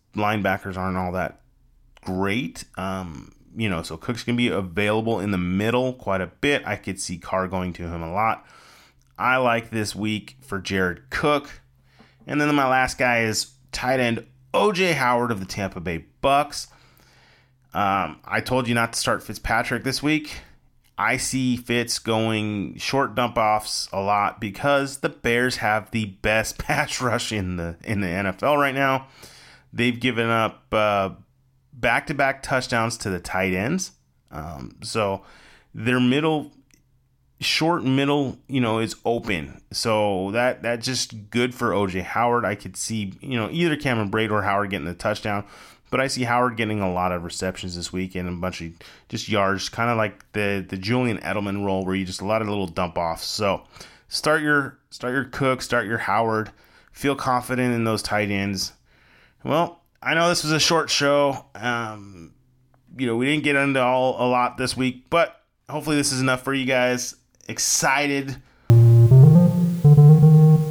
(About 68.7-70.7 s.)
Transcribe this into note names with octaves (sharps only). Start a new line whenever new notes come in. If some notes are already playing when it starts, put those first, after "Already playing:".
Already playing: A#2
C3
D#3
F3
D3
D3
D#3
D#3